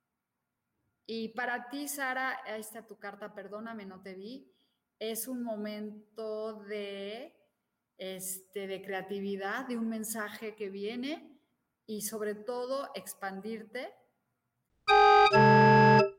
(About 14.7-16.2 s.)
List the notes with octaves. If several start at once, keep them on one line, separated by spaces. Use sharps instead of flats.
G#4 G5 G#5 D#6 G6
C3 G#3 A4 A5 G#6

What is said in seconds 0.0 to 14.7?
Y para ti, Sara, ahí está tu carta, perdóname, no te vi. Es un momento de este, de creatividad, de un mensaje que viene y sobre todo expandirte